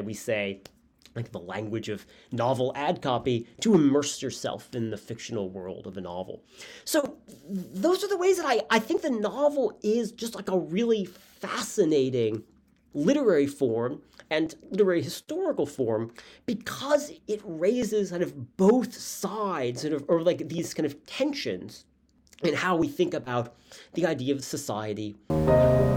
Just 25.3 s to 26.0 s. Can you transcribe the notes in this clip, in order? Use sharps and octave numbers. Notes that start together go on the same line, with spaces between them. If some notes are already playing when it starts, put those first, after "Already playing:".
Already playing: D#2
C3 D#5
G3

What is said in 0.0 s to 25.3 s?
And we say, like the language of novel ad copy to immerse yourself in the fictional world of a novel. So those are the ways that I, I think the novel is just like a really fascinating literary form and literary historical form because it raises kind of both sides of, or like these kind of tensions in how we think about the idea of society